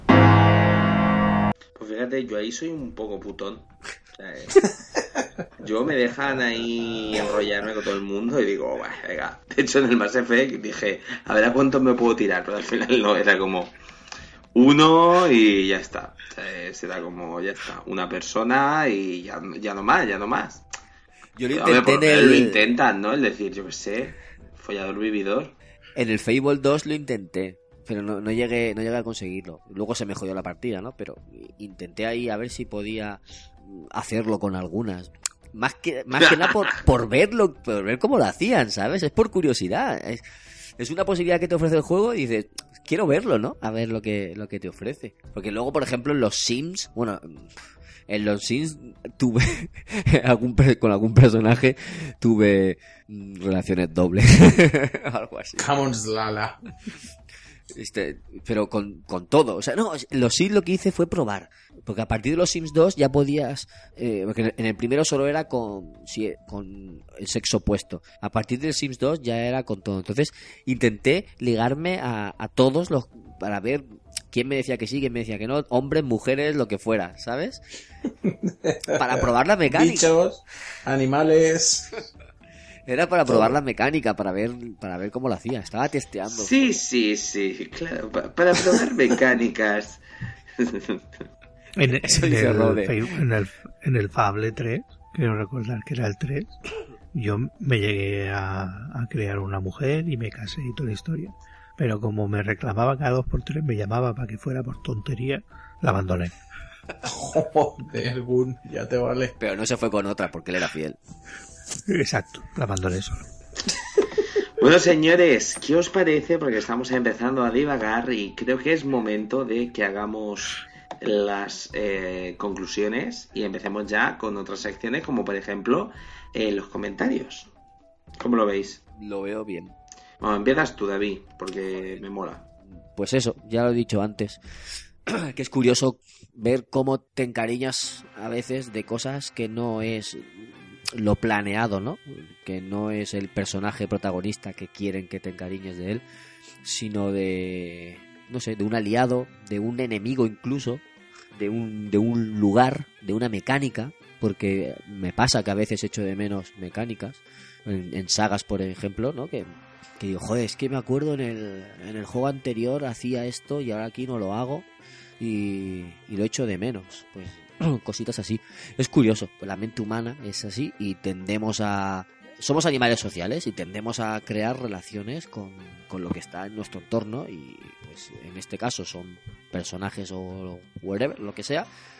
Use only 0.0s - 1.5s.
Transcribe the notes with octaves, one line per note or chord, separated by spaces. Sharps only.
G#1 G#2 E3 G#3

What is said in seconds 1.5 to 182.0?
Pues fíjate, yo ahí soy un poco putón. O sea, eh, yo me dejan ahí enrollarme con todo el mundo y digo, "Buah, venga. De hecho, en el Mass Effect dije, a ver a cuántos me puedo tirar, pero al final no, era como uno y ya está. O sea, eh, será como, ya está, una persona y ya, ya no más, ya no más. Yo lo Pero, hombre, intenté por en lo el, intentan, ¿no? El decir, yo qué sé, follador vividor. en el Fable 2 lo intenté, pero no, no llegué no llegué a conseguirlo. Luego se me jodió la partida, ¿no? Pero intenté ahí a ver si podía hacerlo con algunas. Más que, más que nada por, por verlo, por ver cómo lo hacían, ¿sabes? Es por curiosidad. Es, es una posibilidad que te ofrece el juego y dices, quiero verlo, ¿no? A ver lo que, lo que te ofrece. Porque luego, por ejemplo, en los Sims, bueno, En los Sims tuve algún con algún personaje tuve mm, relaciones dobles, algo así. Lala. Este, pero con, con todo. O sea, no, los Sims lo que hice fue probar. Porque a partir de los Sims 2 ya podías. eh, porque en el primero solo era con, sí, con el sexo opuesto. A partir del Sims 2 ya era con todo. Entonces intenté ligarme a, a todos los. para ver quién me decía que sí, quién me decía que no. Hombres, mujeres, lo que fuera, ¿sabes? Para probar la mecánica. Bichos, animales. Era para probar la mecánica, para ver, para ver cómo lo hacía. Estaba testeando. Sí, sí, sí, claro, pa- para probar mecánicas. En, el, en, el, en el Fable 3, quiero recordar que era el 3, yo me llegué a, a crear una mujer y me casé y toda la historia. Pero como me reclamaba cada dos por tres, me llamaba para que fuera por tontería, la abandoné. Joder, Gun, ya te vale. Pero no se fue con otra porque él era fiel. Exacto, la abandoné solo. Bueno, señores, ¿qué os parece? Porque estamos empezando a divagar y creo que es momento de que hagamos las eh, conclusiones y empecemos ya con otras secciones, como por ejemplo eh, los comentarios. ¿Cómo lo veis? Lo veo bien. Bueno, empiezas tú, David, porque me mola. Pues eso, ya lo he dicho antes. que es curioso ver cómo te encariñas a veces de cosas que no es lo planeado, ¿no? Que no es el personaje protagonista que quieren que te encariñes de él, sino de, no sé, de un aliado, de un enemigo incluso, de un, de un lugar, de una mecánica, porque me pasa que a veces echo de menos mecánicas, en, en sagas, por ejemplo, ¿no? Que, que digo, joder, es que me acuerdo en el, en el juego anterior hacía esto y ahora aquí no lo hago y, y lo echo de menos. Pues cositas así. Es curioso, pues la mente humana es así y tendemos a... Somos animales sociales y tendemos a crear relaciones con, con lo que está en nuestro entorno y pues en este caso son personajes o whatever, lo que sea